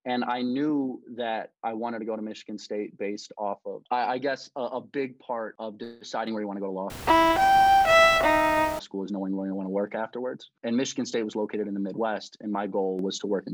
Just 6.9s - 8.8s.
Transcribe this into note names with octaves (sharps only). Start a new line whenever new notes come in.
E4
G5
E5
D#4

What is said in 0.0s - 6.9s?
And I knew that I wanted to go to Michigan State based off of, I, I guess, a, a big part of deciding where you want to go to law